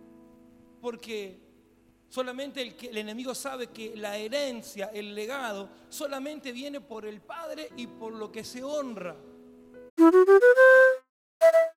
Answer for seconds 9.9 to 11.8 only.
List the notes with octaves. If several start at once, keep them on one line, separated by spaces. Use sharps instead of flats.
E4
F#4
G4
B4
C5
E5
E5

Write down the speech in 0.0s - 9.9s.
Porque solamente el, que, el enemigo sabe que la herencia, el legado, solamente viene por el Padre y por lo que se honra.